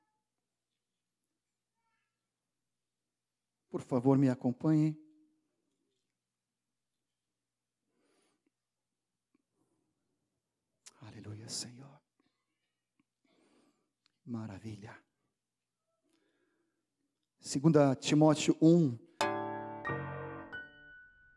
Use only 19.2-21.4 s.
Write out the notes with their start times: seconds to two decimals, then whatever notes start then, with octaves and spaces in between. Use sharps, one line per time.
19.21 A2 D3 G4 G#6
19.85 F#1 D6 A#6
20.53 F#6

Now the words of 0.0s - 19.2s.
Por favor, me acompanhe. Aleluia, Senhor. Maravilha. 2 Timóteo 1,